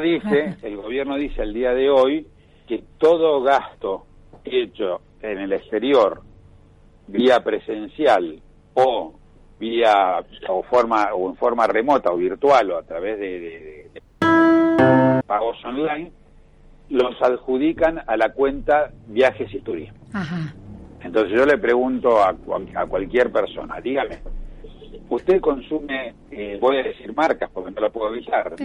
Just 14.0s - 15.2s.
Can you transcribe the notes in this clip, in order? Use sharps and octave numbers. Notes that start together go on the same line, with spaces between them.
E4
C3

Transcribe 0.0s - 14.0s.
dice, el gobierno dice al día de hoy que todo gasto hecho en el exterior vía presencial o vía o forma o en forma remota o virtual o a través de, de- de